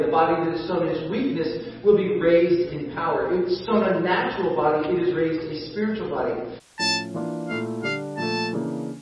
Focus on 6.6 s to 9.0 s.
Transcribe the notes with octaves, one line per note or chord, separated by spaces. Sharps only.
A2 F3 C#4 A5
E3 A#3 D4 F4
A#2 A3 E4 F5
D3 G3 D4 F5
A#2 F3 A3 A5
C#3 E3 A#3 D4